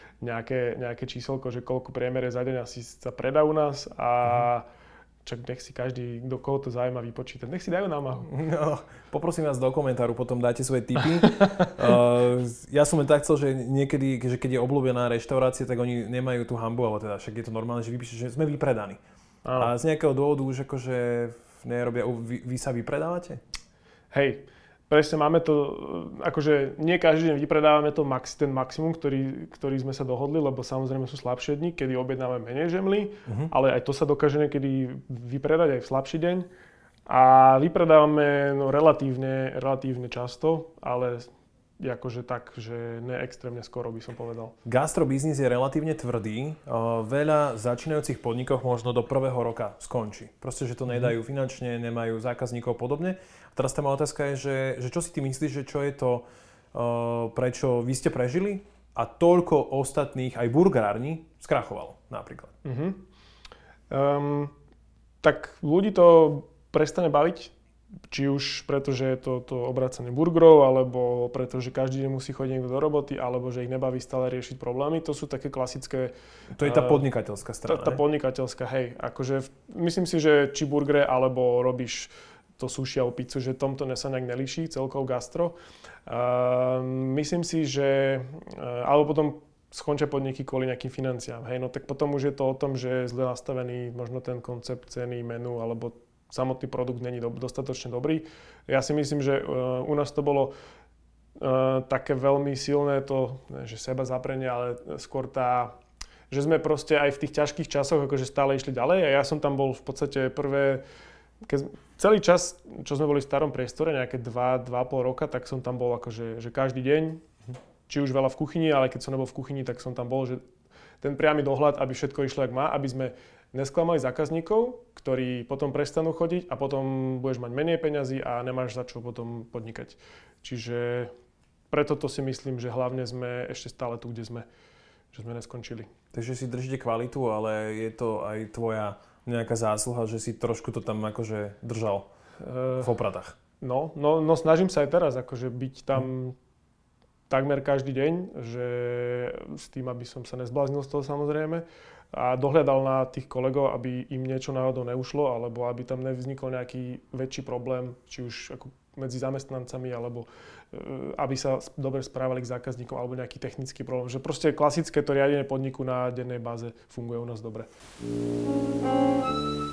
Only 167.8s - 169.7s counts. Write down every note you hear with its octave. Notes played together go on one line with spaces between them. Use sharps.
A#1
C#4
C4 C#4
D2 E6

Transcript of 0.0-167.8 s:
nejaké, nejaké číselko, že koľko priemere za deň asi sa predá u nás a uh-huh. čak nech si každý, do koho to zaujíma, vypočítať. Nech si dajú námahu. No, poprosím vás do komentáru, potom dáte svoje tipy. uh, ja som len tak chcel, že niekedy, že keď je obľúbená reštaurácia, tak oni nemajú tú hambu, ale teda však je to normálne, že vypíše, že sme vypredaní. Uh-huh. A z nejakého dôvodu už akože nerobia, vy, vy sa vypredávate? Hej, presne máme to, akože nie každý deň vypredávame to max, ten maximum, ktorý, ktorý sme sa dohodli, lebo samozrejme sú slabšie dni, kedy objednávame menej žemly, uh-huh. ale aj to sa dokáže niekedy vypredať aj v slabší deň. A vypredávame no, relatívne, relatívne často, ale akože tak, že ne extrémne skoro by som povedal. Gastrobiznis je relatívne tvrdý. Veľa začínajúcich podnikov možno do prvého roka skončí. Proste, že to mhm. nedajú finančne, nemajú zákazníkov podobne. A teraz tá moja otázka je, že, že čo si ty myslíš, že čo je to, prečo vy ste prežili a toľko ostatných, aj burgerárni, skrachovalo napríklad? Uh-huh. Um, tak ľudí to prestane baviť, či už preto, že je to, to obracanie burgerov, alebo preto, že každý deň musí chodiť niekto do roboty, alebo že ich nebaví stále riešiť problémy. To sú také klasické... To je tá eh, podnikateľská strana. Tá, tá podnikateľská, hej. Akože myslím si, že či burgere, alebo robíš to sushi alebo pizzu, že tomto sa nejak nelíši celkov gastro. Uh, myslím si, že... Uh, alebo potom skončia podniky kvôli nejakým financiám. Hej, no tak potom už je to o tom, že je zle nastavený možno ten koncept ceny, menu alebo samotný produkt není do, dostatočne dobrý. Ja si myslím, že uh, u nás to bolo uh, také veľmi silné to, že seba zaprenie, ale skôr tá, že sme proste aj v tých ťažkých časoch akože stále išli ďalej a ja som tam bol v podstate prvé, keď, celý čas, čo sme boli v starom priestore, nejaké 2-2,5 roka, tak som tam bol akože že každý deň, či už veľa v kuchyni, ale keď som nebol v kuchyni, tak som tam bol, že ten priamy dohľad, aby všetko išlo, jak má, aby sme nesklamali zákazníkov, ktorí potom prestanú chodiť a potom budeš mať menej peňazí a nemáš za čo potom podnikať. Čiže preto to si myslím, že hlavne sme ešte stále tu, kde sme, že sme neskončili. Takže si držíte kvalitu, ale je to aj tvoja nejaká zásluha, že si trošku to tam akože držal uh, v opratách. No, no, no snažím sa aj teraz akože byť tam. Takmer každý deň, že s tým, aby som sa nezbláznil z toho samozrejme a dohľadal na tých kolegov, aby im niečo náhodou neušlo, alebo aby tam nevznikol nejaký väčší problém, či už ako medzi zamestnancami, alebo e, aby sa dobre správali k zákazníkom, alebo nejaký technický problém. Že proste klasické to riadenie podniku na dennej báze funguje u nás dobre.